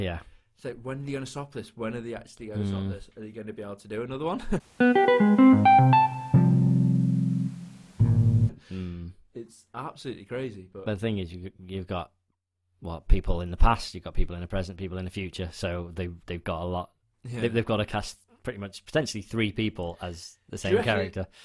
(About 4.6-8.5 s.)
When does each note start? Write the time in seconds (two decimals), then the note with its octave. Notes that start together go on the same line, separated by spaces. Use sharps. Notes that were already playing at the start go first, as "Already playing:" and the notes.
4.80 B3
4.95 G4
5.08 B4
5.20 G#3
5.38 C4
5.53 G#2
5.65 G5
5.78 C3
5.93 A5
6.34 C3 F3 G3
8.00 G#1 A#2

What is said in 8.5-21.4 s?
mm. it's absolutely crazy. But, but the thing is, you, you've got what people in the past, you've got people in the present, people in the future. So they they've got a lot. yeah. They, they've got to cast pretty much potentially three people as the same reckon- character.